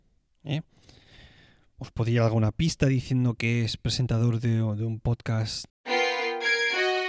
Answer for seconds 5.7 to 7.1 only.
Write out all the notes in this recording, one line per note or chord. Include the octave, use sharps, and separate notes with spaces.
B3 F4 A#4 G5 C7
A#4 G#6 C7 D7
F#4 D#5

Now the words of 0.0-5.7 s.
¿eh? Os podría dar alguna pista diciendo que es presentador de, un podcast